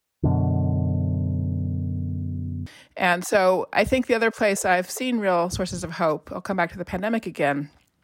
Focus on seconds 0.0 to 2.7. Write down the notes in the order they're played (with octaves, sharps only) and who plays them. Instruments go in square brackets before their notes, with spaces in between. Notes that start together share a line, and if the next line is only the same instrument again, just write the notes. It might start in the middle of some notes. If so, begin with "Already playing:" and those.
[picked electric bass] F#2 B2 D3